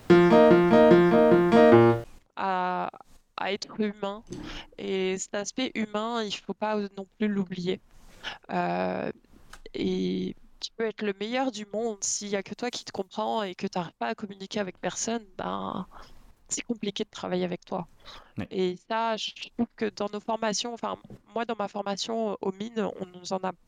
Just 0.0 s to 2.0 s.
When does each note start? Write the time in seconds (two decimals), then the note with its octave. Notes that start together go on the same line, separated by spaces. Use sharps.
0.10 F3
0.30 A#3 D#4
0.51 F3
0.71 A#3 D#4
0.91 F3
1.11 A#3 D#4
1.31 F3
1.52 A#3 D#4
1.72 A#2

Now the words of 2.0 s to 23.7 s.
à être humain. Et cet aspect humain, il ne faut pas non plus l'oublier. et tu peux être le meilleur du monde s'il y a que toi qui te comprends et que tu n'arrives pas à communiquer avec personne, ben c'est compliqué de travailler avec toi. Et ça, je trouve que dans nos formations, enfin moi dans ma formation aux mines, on nous en a